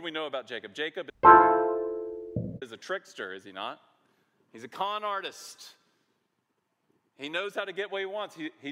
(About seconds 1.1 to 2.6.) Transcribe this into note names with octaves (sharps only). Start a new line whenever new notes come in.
E4 F4 A4 C5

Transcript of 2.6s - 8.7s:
is a trickster, is he not? He's a con artist. He knows how to get what he wants. He, he